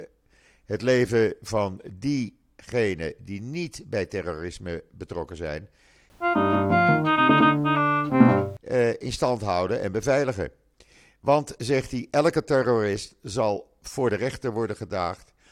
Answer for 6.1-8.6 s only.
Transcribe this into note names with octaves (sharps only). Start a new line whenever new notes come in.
F4
G2 D#4
G2
F3 F4
D#3
D#4
C3 D#4
D3 D#4
D3 D#4
D#4
D4
C3 C4
B2
G2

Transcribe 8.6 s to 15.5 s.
in stand houden en beveiligen. Want, zegt hij, elke terrorist zal voor de rechter worden gedaagd